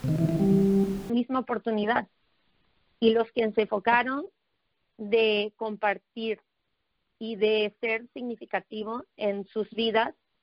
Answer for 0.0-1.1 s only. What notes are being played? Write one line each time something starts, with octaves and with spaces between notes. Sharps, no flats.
C3
D#3
E3
E3
G3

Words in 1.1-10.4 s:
misma oportunidad. Y los que se enfocaron de compartir y de ser significativo en sus vidas